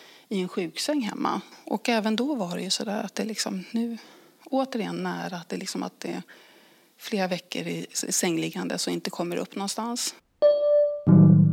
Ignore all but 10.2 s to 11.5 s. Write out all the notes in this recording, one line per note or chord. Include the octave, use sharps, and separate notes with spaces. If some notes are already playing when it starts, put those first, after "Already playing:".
D5
A2 D#3 F#3 G3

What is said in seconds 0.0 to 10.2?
i en sjuksäng hemma. Och även då var det ju så där att det liksom nu återigen nära att det liksom att det flera veckor i sängliggande så inte kommer upp någonstans.